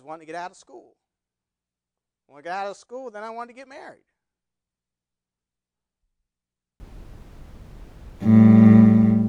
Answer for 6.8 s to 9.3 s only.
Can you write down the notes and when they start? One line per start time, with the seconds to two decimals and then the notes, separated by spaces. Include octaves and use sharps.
8.23 A2 G3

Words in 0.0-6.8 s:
wanting to get out of school. When I got out of school, then I wanted to get married.